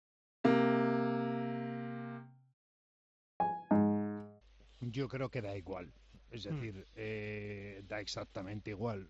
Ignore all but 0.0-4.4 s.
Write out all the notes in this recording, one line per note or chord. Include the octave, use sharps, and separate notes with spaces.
C3 A#3
G#5
G#2